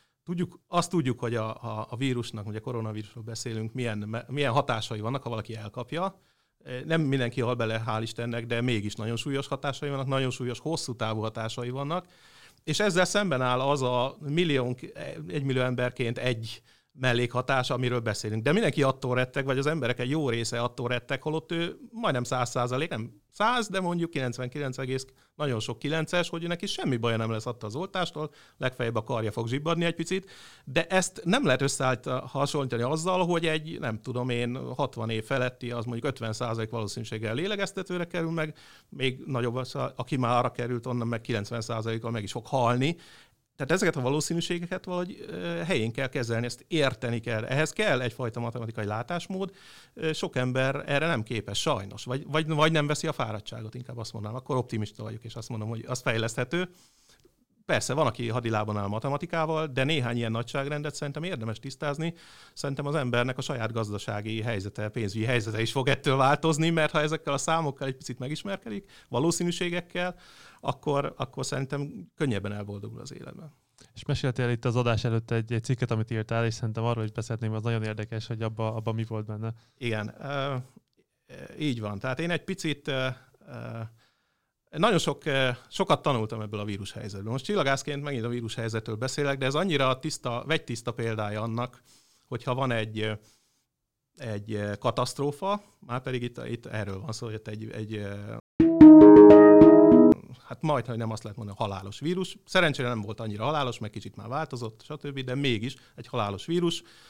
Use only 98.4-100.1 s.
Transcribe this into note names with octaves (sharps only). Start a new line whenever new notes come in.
E4
D#4
G#4
G#4
D#5
E4
B3